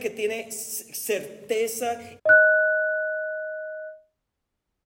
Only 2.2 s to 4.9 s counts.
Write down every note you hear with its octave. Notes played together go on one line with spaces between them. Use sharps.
D#5 F#6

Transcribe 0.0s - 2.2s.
que tiene certeza